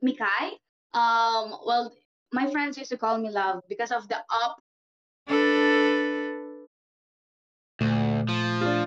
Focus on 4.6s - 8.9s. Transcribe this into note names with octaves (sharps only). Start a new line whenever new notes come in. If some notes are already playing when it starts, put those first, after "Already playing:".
D4 A4 B4
D2 A#2 A3
F3
D4 F4